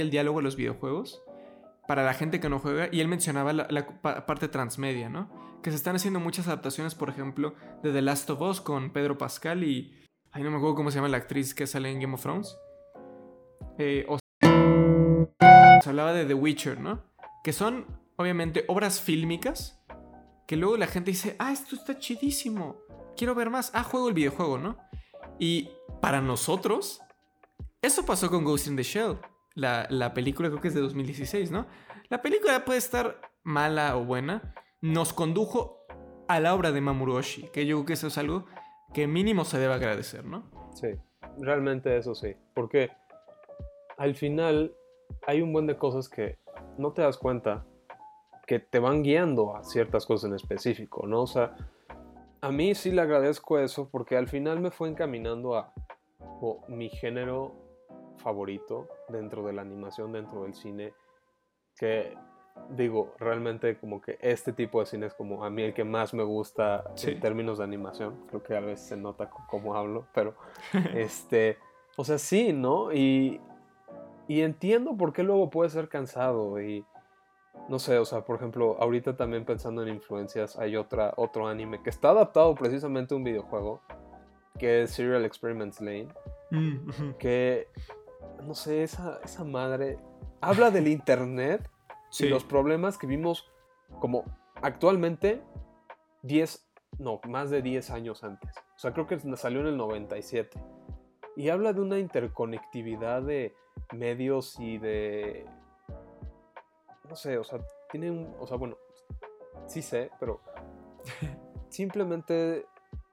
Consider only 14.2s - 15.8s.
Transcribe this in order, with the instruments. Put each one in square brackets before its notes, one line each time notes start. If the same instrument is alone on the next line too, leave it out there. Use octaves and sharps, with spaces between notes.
[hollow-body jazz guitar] D#2 E3 D4
[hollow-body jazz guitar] C#2 F3 [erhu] F#5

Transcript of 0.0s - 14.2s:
el diálogo a los videojuegos? Para la gente que no juega. Y él mencionaba la, parte transmedia, ¿no? Que se están haciendo muchas adaptaciones, por ejemplo, de The Last of Us con Pedro Pascal y... Ay, no me acuerdo cómo se llama la actriz que sale en Game of Thrones. Eh, o